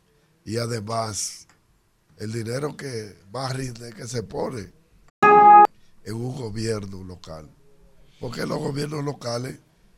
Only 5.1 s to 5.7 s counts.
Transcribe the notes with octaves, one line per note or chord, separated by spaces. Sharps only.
G#4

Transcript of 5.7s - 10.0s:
en un gobierno local. Porque en los gobiernos locales